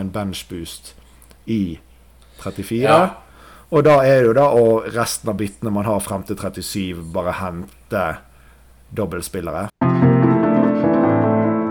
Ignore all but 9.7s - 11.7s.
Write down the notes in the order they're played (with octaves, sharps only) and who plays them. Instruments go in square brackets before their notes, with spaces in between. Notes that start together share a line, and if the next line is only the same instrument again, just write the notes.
[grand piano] C3 [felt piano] F3
[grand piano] C3 [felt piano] A#3
[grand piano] A3 [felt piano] E4
[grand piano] A3 [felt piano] D4
[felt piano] C4
[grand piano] A3 [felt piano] D4
[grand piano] E3
[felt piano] C4
[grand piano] A2 [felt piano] D4
[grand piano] A3
E4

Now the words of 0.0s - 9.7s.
en benchboost i 34. Ja. Og da er det jo da og resten av bitene man har frem til 37, bare hente dobbeltspillere.